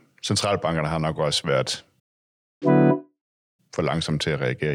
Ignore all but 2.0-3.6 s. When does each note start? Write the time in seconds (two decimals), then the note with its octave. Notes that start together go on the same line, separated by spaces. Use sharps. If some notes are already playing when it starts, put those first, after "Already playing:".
2.64 D3 F#3 B3 E4 B4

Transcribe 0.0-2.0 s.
Centralbankerne har nok også været